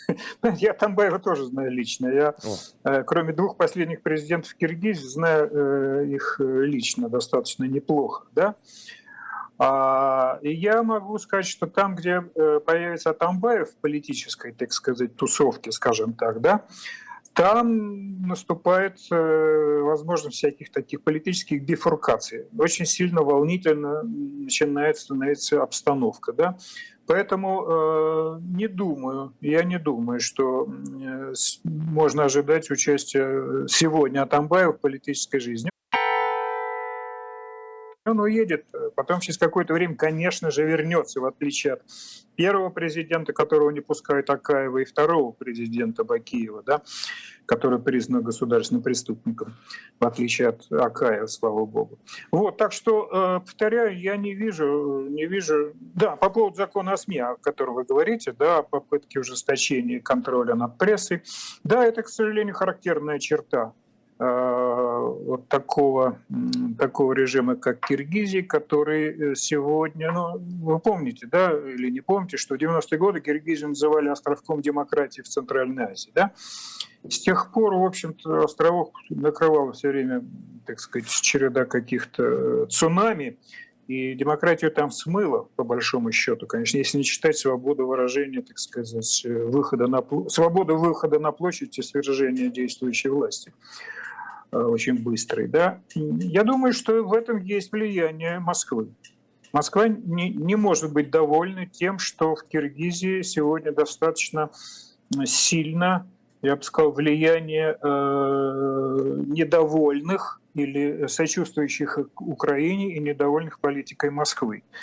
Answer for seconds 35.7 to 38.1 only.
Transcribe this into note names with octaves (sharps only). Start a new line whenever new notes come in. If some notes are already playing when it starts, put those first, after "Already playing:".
A4 B4 F#5 G5 A#5